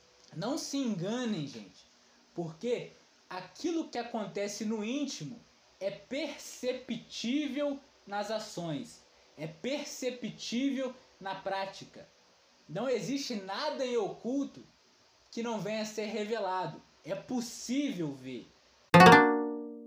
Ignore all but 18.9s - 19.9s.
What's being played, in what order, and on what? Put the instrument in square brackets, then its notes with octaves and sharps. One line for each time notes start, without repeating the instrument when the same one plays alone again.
[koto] F3
F#4
A#3
D4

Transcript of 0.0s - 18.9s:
não se enganem, gente, porque aquilo que acontece no íntimo é perceptível nas ações, é perceptível na prática. Não existe nada em oculto que não venha a ser revelado. É possível ver.